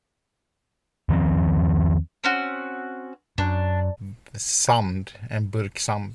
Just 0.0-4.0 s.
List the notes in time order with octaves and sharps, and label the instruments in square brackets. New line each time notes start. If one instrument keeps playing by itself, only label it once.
[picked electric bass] E2 D#3 F3 C4
[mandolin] C4 C#4 F#4
[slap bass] F#2 [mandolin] D4